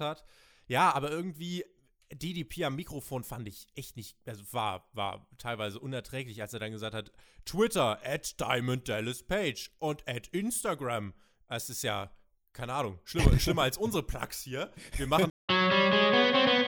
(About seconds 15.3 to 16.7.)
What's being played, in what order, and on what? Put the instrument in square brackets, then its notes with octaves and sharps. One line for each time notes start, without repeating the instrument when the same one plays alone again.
[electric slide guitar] F#3 [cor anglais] C#5
[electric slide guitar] G3
G#3
B3
[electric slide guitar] C4 [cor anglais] C#5
[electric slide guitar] B3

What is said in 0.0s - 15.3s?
hat. Ja, aber irgendwie DDP am Mikrofon fand ich echt nicht, also war, war teilweise unerträglich, als er dann gesagt hat, Twitter, at Diamond Dallas Page und at Instagram. Es ist ja, keine Ahnung, schlimmer, schlimmer als unsere Plugs hier. Wir machen